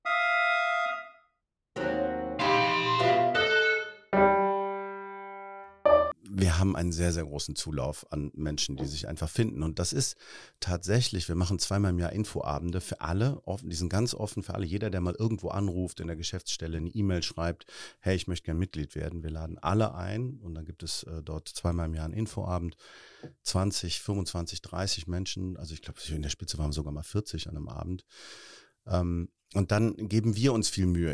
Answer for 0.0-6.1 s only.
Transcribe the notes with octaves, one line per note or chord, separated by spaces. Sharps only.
E5 F5 D#6
D#2 F#3 C4
D#4 G4 F5 B5 C6
B2 G3 F4 E5
A4 D#5 F#6
G3
D5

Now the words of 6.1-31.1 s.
wir haben einen sehr, sehr großen Zulauf an Menschen, die sich einfach finden. Und das ist tatsächlich, wir machen zweimal im Jahr Infoabende für alle, offen, die sind ganz offen für alle. Jeder, der mal irgendwo anruft, in der Geschäftsstelle eine E-Mail schreibt, hey, ich möchte gern Mitglied werden. Wir laden alle ein und dann gibt es äh, dort zweimal im Jahr einen Infoabend. 20, 25, 30 Menschen, also ich glaube, in der Spitze waren sogar mal 40 an einem Abend. Ähm, und dann geben wir uns viel Mühe.